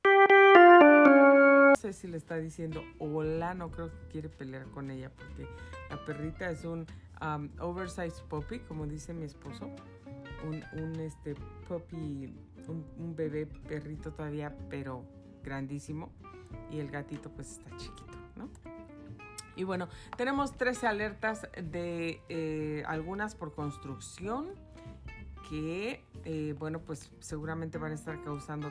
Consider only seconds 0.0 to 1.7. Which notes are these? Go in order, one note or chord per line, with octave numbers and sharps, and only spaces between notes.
G4
G4
F4
D4
C#4